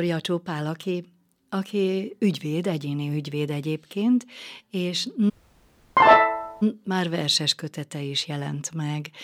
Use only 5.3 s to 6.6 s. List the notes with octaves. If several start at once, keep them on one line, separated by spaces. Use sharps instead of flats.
C6
A5
E5